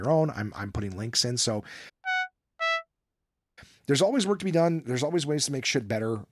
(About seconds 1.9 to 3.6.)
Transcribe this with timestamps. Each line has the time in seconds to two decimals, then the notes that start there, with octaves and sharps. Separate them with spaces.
2.06 F#5
2.61 E5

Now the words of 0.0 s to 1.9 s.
your own, I'm I'm putting links in. So